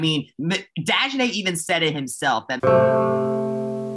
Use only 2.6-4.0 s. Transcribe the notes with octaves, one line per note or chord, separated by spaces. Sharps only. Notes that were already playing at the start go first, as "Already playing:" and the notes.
C3 A3